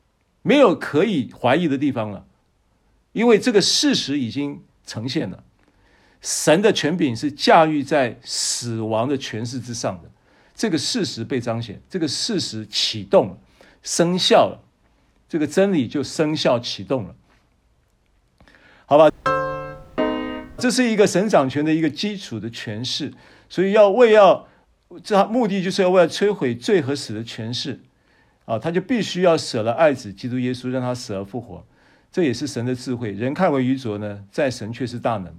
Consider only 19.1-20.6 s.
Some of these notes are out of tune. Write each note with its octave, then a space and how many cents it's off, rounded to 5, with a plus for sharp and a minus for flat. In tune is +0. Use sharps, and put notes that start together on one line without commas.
D3 +0 C5 +20 E6 +0
A3 +0 C4 -40 D#4 +0